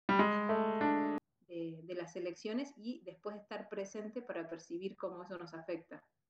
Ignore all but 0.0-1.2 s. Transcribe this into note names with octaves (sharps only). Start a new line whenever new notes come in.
G3
G#3
A3
D4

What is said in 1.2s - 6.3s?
de, las elecciones y después estar presente para percibir cómo eso nos afecta.